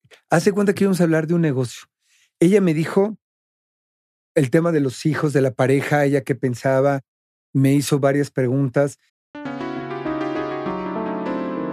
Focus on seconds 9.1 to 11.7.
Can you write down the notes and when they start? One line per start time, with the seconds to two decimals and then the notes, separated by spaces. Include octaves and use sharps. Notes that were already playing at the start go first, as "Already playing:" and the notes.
9.35 D4
9.45 C#3 B3 C#4
9.61 E4 F#4
9.76 C#3 F#4
9.90 F4 G4
10.05 D#4 E4 F#4
10.21 F4 G4
10.35 D#4 F#4 G#4
10.51 F#4 G#4
10.66 F#3 F4 G4
10.86 D4 E4
10.96 A3
11.06 C#4 D#4
11.26 C4 D4 E4
11.57 D#3